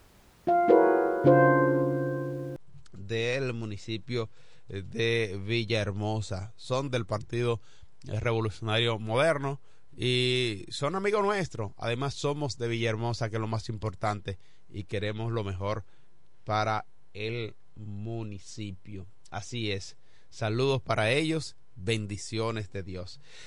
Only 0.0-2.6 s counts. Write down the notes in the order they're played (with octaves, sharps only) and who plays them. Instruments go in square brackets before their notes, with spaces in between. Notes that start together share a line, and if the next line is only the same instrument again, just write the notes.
[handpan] F4 F5
E4 F#4 G#4 A#4 B4 C#5
C#3 D4 F4 C5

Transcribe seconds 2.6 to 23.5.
del municipio de Villahermosa. Son del Partido Revolucionario Moderno y son amigos nuestros. Además somos de Villahermosa, que es lo más importante, y queremos lo mejor para el municipio. Así es. Saludos para ellos, bendiciones de Dios.